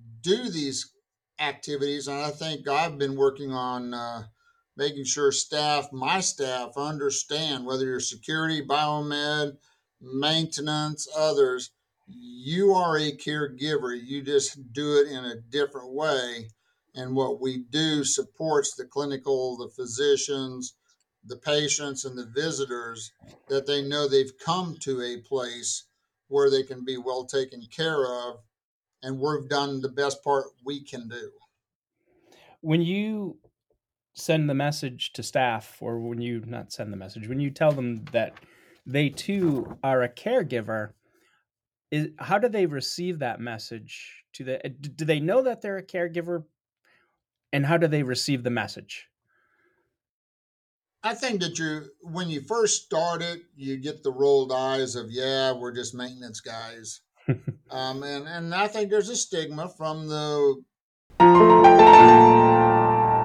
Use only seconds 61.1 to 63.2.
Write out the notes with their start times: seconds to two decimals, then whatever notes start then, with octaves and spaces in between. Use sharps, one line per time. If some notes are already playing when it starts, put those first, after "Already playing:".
61.20 F3 A#5
61.35 A3 C6
61.50 A#5
61.59 F3
61.64 G5
61.78 A3 A5
61.87 A#5
61.93 A#2 A5
62.08 A5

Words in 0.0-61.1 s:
do these activities, and I think I've been working on uh, making sure staff, my staff, understand whether you're security, biomed, maintenance, others, you are a caregiver. You just do it in a different way. And what we do supports the clinical, the physicians, the patients, and the visitors that they know they've come to a place where they can be well taken care of. And we've done the best part we can do. When you send the message to staff, or when you not send the message, when you tell them that they too are a caregiver, is how do they receive that message? To the do they know that they're a caregiver? And how do they receive the message? I think that you when you first start it you get the rolled eyes of yeah we're just maintenance guys um, and and i think there's a stigma from the